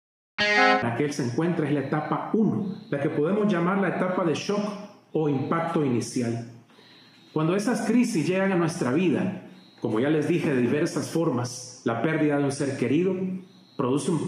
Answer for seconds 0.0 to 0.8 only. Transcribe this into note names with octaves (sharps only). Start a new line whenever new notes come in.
G#3
C4 F#5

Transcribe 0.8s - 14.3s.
la que él se encuentra es la etapa 1, la que podemos llamar la etapa de shock o impacto inicial. Cuando esas crisis llegan a nuestra vida, como ya les dije de diversas formas, la pérdida de un ser querido produce un